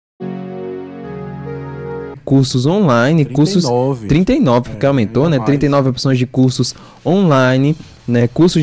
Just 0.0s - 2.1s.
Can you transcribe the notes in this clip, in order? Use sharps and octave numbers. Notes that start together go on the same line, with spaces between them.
F#2 C#3 F#3 A#3 F#4
D#2 C#3 F#3 G#4
A#4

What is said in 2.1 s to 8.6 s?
cursos online, 39. cursos 39, porque é, aumentou, né? Mais. 39 opções de cursos online, né? Cursos